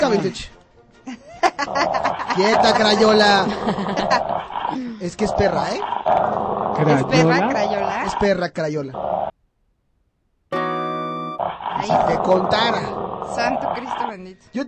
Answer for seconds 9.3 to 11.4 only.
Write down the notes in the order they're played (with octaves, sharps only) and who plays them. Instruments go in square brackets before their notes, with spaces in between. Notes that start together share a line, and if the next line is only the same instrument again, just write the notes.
[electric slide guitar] E3 B3 [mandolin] D#4 F#4 [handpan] C#5 [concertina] D6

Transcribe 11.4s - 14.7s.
Ahí. Si te contara. Santo Cristo bendito. Yo